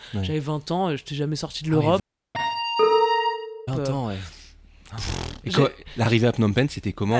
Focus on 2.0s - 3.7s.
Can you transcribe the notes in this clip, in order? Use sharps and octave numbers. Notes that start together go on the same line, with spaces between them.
A#5
A4 A#4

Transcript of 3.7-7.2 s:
20 euh, ans, ouais. Et j'ai- quoi, l'arrivée à Phnom Penh, c'était comment?